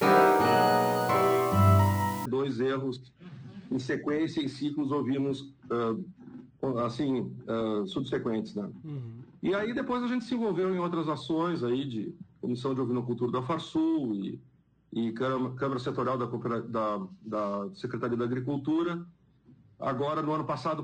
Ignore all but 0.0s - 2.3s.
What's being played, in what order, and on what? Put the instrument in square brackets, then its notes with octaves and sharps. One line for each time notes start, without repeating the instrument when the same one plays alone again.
[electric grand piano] G3 C5 [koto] B3 D#4 A#4 [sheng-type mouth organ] E4 G4
[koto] B2 F#3 [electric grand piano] A#3 [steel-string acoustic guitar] G#4 [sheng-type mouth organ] D#5 F#6
[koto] E4 [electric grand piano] G4 C6 [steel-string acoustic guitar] D5 [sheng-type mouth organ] C#6
[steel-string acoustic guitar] G2 [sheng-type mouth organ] E5 B5
[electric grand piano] A#5 [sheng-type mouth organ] B5